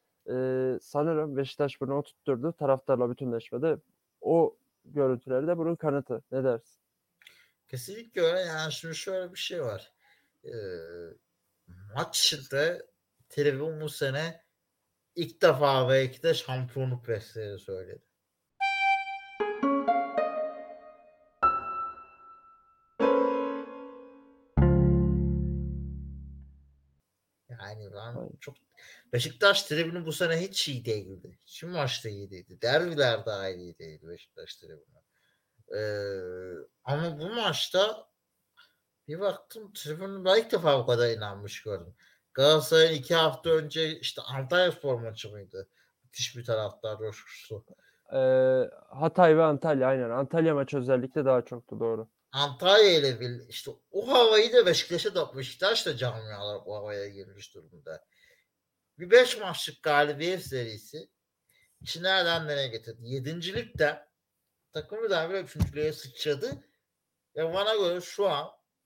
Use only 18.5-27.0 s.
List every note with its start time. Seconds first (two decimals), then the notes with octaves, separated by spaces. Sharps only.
18.60 G5
19.40 G#4
19.63 C#4
19.88 F5
20.17 D#5
21.43 E6
22.99 A#3 C#4 A4 B4 C5
24.57 C#2 F3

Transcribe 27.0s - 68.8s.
Yani ben Aynen. çok Beşiktaş tribünü bu sene hiç iyi değildi. Hiç maçta iyi değildi. Derbiler daha iyi değildi Beşiktaş tribünü. Ee, ama bu maçta bir baktım tribünü ben ilk defa bu kadar inanmış gördüm. Galatasaray'ın iki hafta önce işte Antalya Spor maçı mıydı? Müthiş bir taraftar coşkusu. Ee, Hatay ve Antalya aynen. Antalya maçı özellikle daha çoktu doğru. Antalya ile bir işte o havayı da Beşiktaş'a da Beşiktaş da camialar bu havaya girmiş durumda. Bir beş maçlık galibiyet serisi nereden nereye getirdi? Yedincilikte takımı da bir üçüncülüğe sıçradı. Ve bana göre şu an